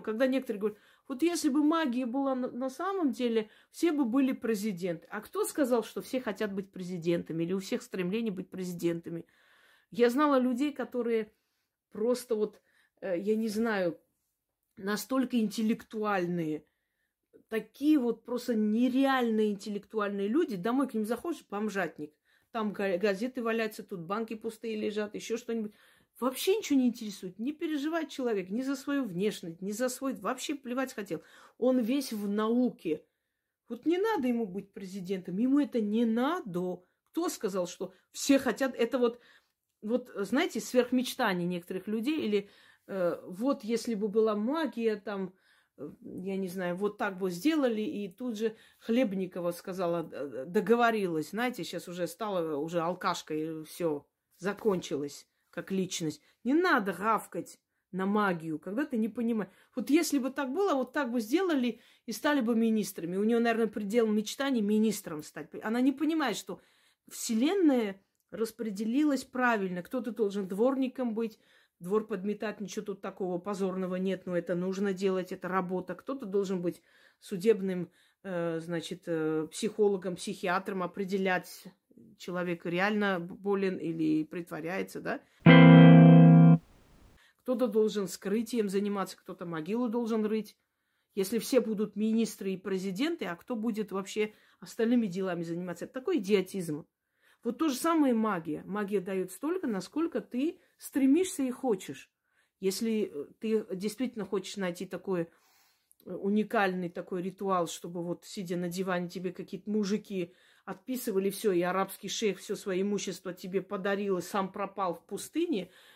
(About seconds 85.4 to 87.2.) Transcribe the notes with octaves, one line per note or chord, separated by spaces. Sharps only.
E3 A#3 C4 B4 C5